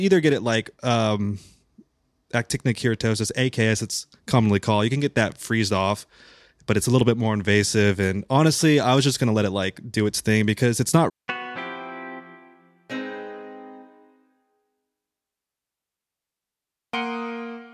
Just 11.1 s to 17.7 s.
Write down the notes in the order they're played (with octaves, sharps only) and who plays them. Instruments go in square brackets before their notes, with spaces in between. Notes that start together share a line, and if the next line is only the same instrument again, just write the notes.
[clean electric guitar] B3 F#4
F3 C4 E4 G4
[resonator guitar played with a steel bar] G#3 C4 D#4 B4
[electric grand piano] A#3 D7 [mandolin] F#5 C6 D#6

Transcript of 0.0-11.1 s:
either get it like um, actinic keratosis, AKS, it's commonly called. You can get that freezed off, but it's a little bit more invasive. And honestly, I was just gonna let it like do its thing because it's not